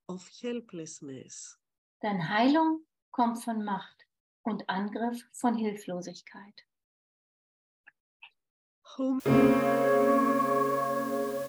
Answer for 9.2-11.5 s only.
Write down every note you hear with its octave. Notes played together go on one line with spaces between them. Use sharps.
C#3 A#3 C4 C#5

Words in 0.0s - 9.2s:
of helplessness. Denn Heilung kommt von Macht und Angriff von Hilflosigkeit. Whom